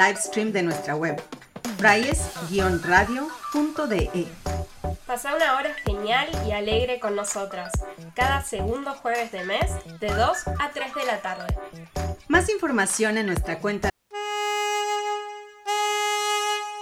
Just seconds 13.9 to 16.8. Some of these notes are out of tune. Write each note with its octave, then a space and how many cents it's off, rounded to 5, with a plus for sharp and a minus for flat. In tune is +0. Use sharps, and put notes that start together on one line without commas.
G#4 +0
G#4 +5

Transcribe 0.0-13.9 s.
live stream de nuestra web, freies-radio.de. Pasa una hora genial y alegre con nosotras, cada segundo jueves de mes, de 2 a 3 de la tarde. Más información en nuestra cuenta